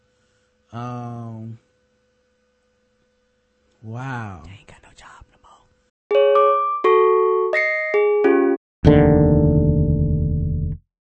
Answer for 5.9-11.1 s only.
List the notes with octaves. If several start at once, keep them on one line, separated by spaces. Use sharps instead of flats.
G#4 C#5
D6
F#4 A4 C#6
D#5 A#6 C7 C#7
G#4
C#4 F4 G4
F1 D#2 D3 D#3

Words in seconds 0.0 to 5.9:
Um, wow. They ain't got no job no more.